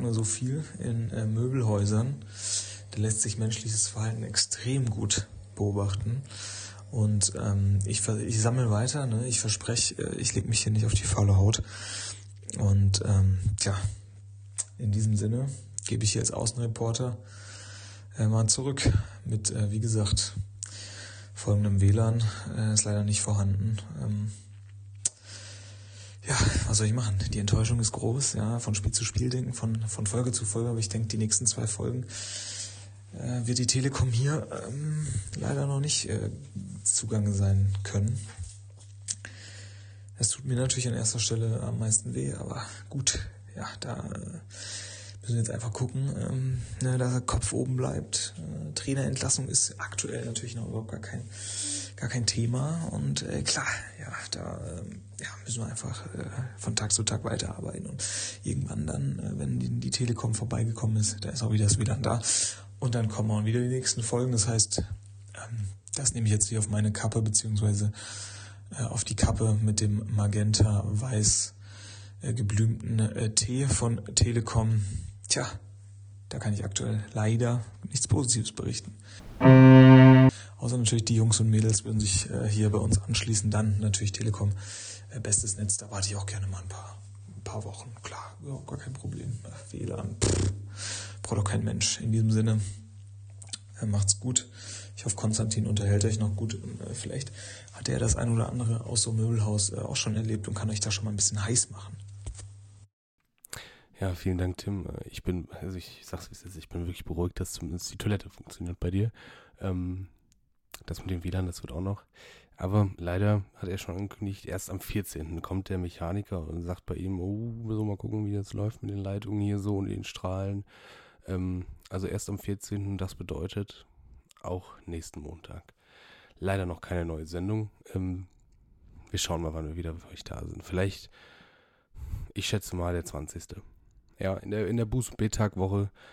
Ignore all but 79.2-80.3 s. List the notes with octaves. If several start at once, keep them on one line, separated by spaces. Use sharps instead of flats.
C3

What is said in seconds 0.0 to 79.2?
nur so viel. In äh, Möbelhäusern, da lässt sich menschliches Verhalten extrem gut beobachten. Und ähm, ich, ich sammle weiter, ne? ich verspreche, äh, ich lege mich hier nicht auf die faule Haut. Und ähm, tja, in diesem Sinne gebe ich hier als Außenreporter äh, mal zurück mit, äh, wie gesagt, folgendem WLAN. Äh, ist leider nicht vorhanden. Ähm, ja, was soll ich machen? Die Enttäuschung ist groß, ja, von Spiel zu Spiel denken, von, von Folge zu Folge, aber ich denke, die nächsten zwei Folgen äh, wird die Telekom hier ähm, leider noch nicht äh, zugange sein können. Es tut mir natürlich an erster Stelle am meisten weh, aber gut, ja, da äh, müssen wir jetzt einfach gucken, ähm, ne, dass der Kopf oben bleibt. Äh, Trainerentlassung ist aktuell natürlich noch überhaupt gar kein gar kein Thema. Und äh, klar, ja, da äh, ja, müssen wir einfach äh, von Tag zu Tag weiterarbeiten. Und irgendwann dann, äh, wenn die, die Telekom vorbeigekommen ist, da ist auch wieder das WLAN da. Und dann kommen auch wieder die nächsten Folgen. Das heißt, ähm, Das nehme ich jetzt hier auf meine Kappe, beziehungsweise äh, auf die Kappe mit dem magenta-weiß äh, geblümten äh, Tee von Telekom. Tja, da kann ich aktuell leider nichts Positives berichten.